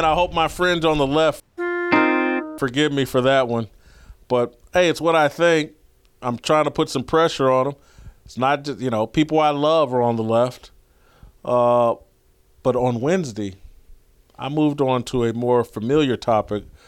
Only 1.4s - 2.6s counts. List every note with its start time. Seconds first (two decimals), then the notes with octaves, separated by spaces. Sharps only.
1.57 F4
1.92 C4 D#4 A#4